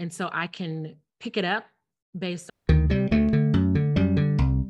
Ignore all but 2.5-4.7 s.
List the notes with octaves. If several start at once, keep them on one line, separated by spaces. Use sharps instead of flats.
D2 D#3
C3 G3
D2 A3
D3
F#2
D3
F#2 G3
D3
C2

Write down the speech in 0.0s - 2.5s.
and so I can pick it up based